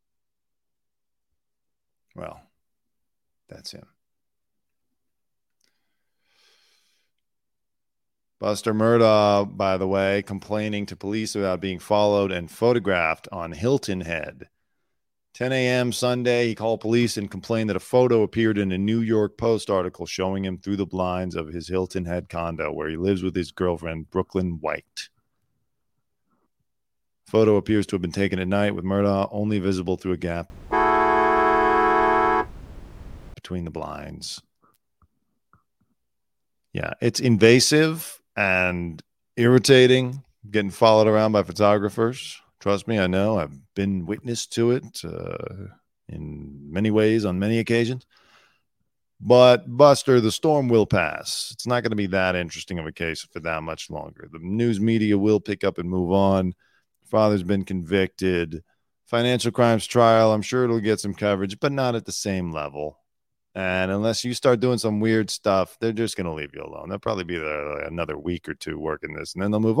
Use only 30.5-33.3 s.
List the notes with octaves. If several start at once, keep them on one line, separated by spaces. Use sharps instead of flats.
A3 E4 F#4 G#4 A4